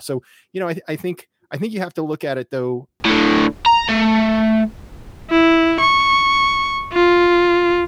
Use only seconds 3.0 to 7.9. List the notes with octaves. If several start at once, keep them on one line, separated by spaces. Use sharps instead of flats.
A2 D3
A#5
A3
E4
C#6
F4